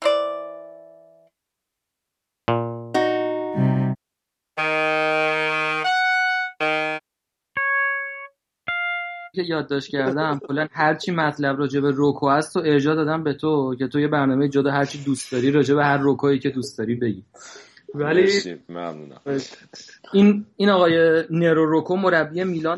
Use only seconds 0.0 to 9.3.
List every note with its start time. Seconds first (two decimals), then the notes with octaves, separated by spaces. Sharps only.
0.02 E3 C5 D5
2.48 A#2
2.94 D#4 F#4
3.54 C3 G3
4.58 D#3
5.85 F#5
6.61 D#3
7.57 C#5
8.68 F5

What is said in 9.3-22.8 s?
که یادداشت کردم کلا هر چی مطلب راجع به روکو هست تو ارجاع دادم به تو که تو یه برنامه جدا هر چی دوست داری راجع به هر روکویی که دوست داری بگی. ولی این این آقای نرو روکو مربی میلان